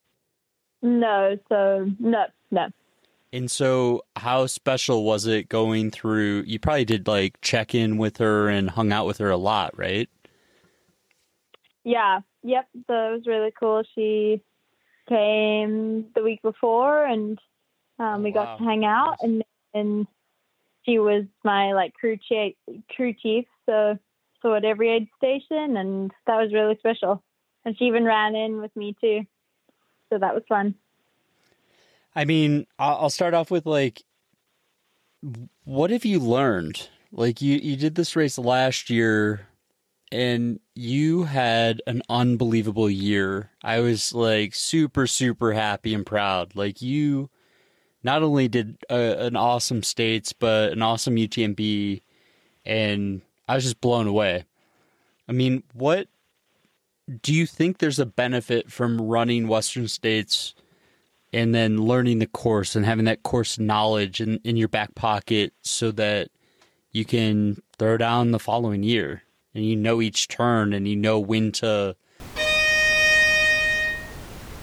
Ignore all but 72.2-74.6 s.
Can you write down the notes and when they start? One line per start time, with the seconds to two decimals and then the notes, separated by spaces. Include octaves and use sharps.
72.37 D#5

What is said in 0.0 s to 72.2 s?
No, so no, no. And so, how special was it going through? You probably did like check in with her and hung out with her a lot, right? Yeah, yep. So it was really cool. She came the week before, and um, we oh, got to hang out, and and she was my like crew chief, crew chief. So so at every aid station, and that was really special. And she even ran in with me too, so that was fun. I mean, I'll start off with like, what have you learned? Like you, you did this race last year and you had an unbelievable year. I was like super, super happy and proud. Like you not only did a, an awesome states, but an awesome UTMB and I was just blown away. I mean, what do you think there's a benefit from running Western States and then learning the course and having that course knowledge in, in your back pocket so that you can throw down the following year and you know each turn and you know when to